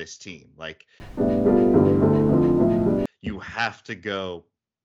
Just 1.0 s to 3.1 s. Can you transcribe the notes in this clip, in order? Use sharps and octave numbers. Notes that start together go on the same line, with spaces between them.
A2 G3 B3 D4
B2 G3 B3 F4 A4
A1 G2 D3 G3 B3
D2 D3 A3 E4
F2 D3 F3
B1 A2 F3
B2 G3 D4